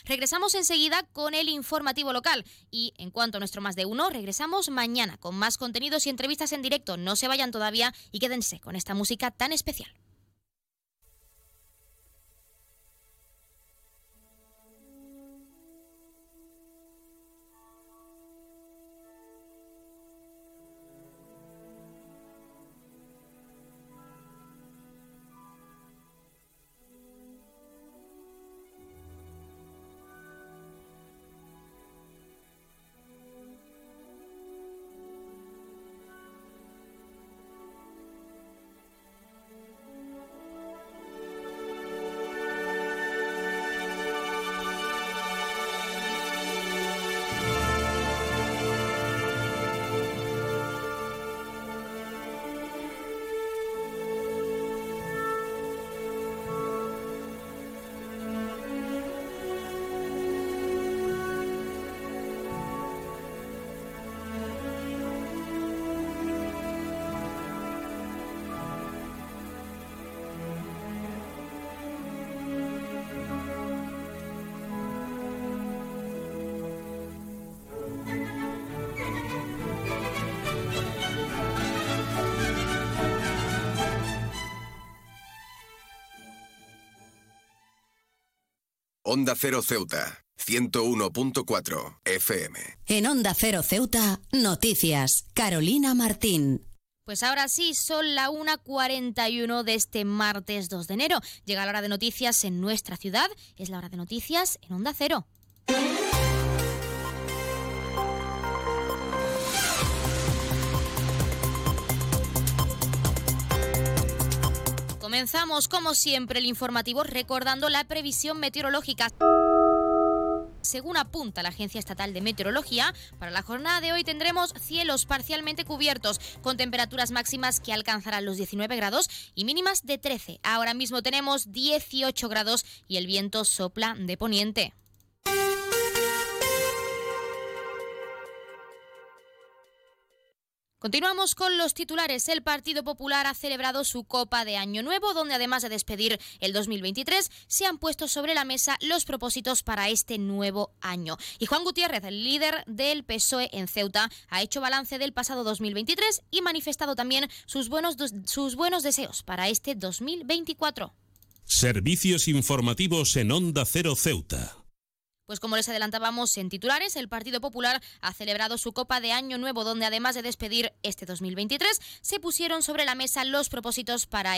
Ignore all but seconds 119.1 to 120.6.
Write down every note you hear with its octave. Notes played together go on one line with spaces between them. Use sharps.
E4 G#4 E5 F#5 D#6 E6